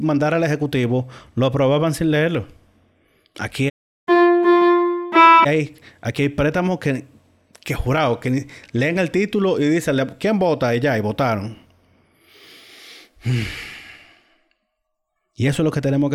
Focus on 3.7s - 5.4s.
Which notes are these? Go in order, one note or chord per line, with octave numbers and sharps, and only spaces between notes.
F4
F4
E4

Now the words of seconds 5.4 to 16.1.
hay, aquí hay préstamos que, que jurado, que leen el título y dicen, ¿quién vota? Y ya, y votaron. Y eso es lo que tenemos que